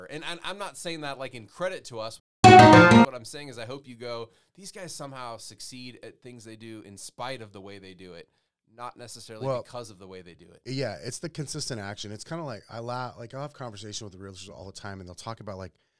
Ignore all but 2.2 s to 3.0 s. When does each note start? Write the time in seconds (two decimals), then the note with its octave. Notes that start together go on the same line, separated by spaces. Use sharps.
2.44 F#4
2.59 D#4
2.73 F3
2.91 A#3